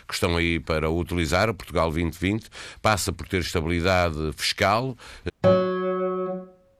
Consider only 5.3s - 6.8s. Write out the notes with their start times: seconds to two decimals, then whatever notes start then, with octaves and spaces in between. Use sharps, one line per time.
5.44 F#3